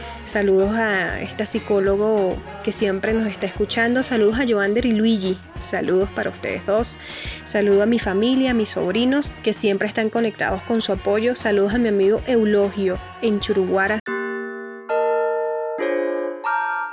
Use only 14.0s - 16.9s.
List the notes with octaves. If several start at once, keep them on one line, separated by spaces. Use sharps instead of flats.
A#3 G4 F#6 A6
A#4 D#5 A5 F6
D4 F4 G#4 C5 C#5
A5 A#5 D6 F6 G6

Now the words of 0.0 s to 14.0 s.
Saludos a esta psicólogo que siempre nos está escuchando. Saludos a Joander y Luigi. Saludos para ustedes dos. Saludo a mi familia, a mis sobrinos que siempre están conectados con su apoyo. Saludos a mi amigo Eulogio en Churuguara.